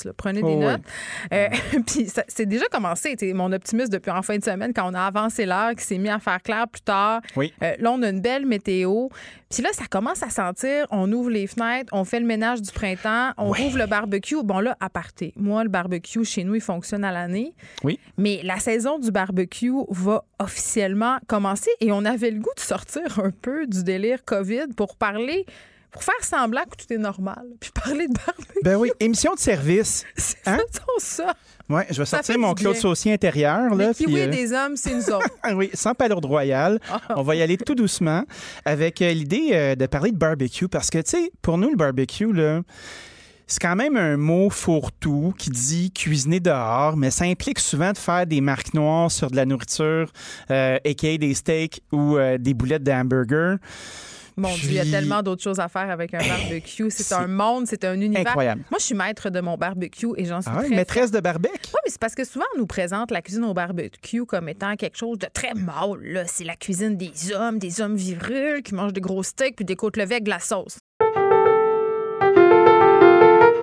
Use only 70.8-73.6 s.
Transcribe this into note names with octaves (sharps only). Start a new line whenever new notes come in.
A4
G4
A4
A4
G4
F4
A4
A4
G4
F4
A4
A#4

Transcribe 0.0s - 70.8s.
là. Prenez des Oh, notes. Euh, Puis c'est déjà commencé. Mon optimisme depuis en fin de semaine quand on a avancé l'heure, qui s'est mis à faire clair plus tard. Oui. Là, on a une belle météo. Puis là, ça commence à sentir. On ouvre les fenêtres, on fait le ménage du printemps, on ouvre le barbecue. Bon, là, à parté. Moi, le barbecue, chez nous, il fonctionne à l'année. Oui. Mais la saison du barbecue va officiellement commencer et on avait le goût de sortir un peu du délire COVID pour parler, pour faire semblant que tout est normal, puis parler de barbecue. Ben oui, émission de service. Hein? Faisons ça. Ouais, je vais Ça sortir mon Claude. Saucier intérieur. Là, puis, kiwis euh, des hommes, c'est nous autres. Ah oui, sans palourde royale. On va y aller tout doucement avec euh, l'idée euh, de parler de barbecue parce que, tu sais, pour nous, le barbecue, là, c'est quand même un mot fourre-tout qui dit cuisiner dehors, mais ça implique souvent de faire des marques noires sur de la nourriture, euh, aka des steaks ou euh, des boulettes de hamburger. Mon Dieu, il y a tellement d'autres choses à faire avec un barbecue. C'est C'est un monde, c'est un univers. incroyable. Moi, je suis maître de mon barbecue et j'en suis Ah ouais, très maîtresse de barbecue? Oui, mais c'est parce que souvent, on nous présente la cuisine au barbecue comme étant quelque chose de très mâle. C'est la cuisine des hommes, des hommes virils qui mangent des gros steaks puis des côtes levées avec de la sauce.